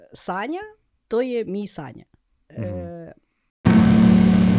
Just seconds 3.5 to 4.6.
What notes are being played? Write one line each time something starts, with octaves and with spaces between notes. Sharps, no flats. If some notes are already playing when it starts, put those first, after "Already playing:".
E1 A2 F#3 A3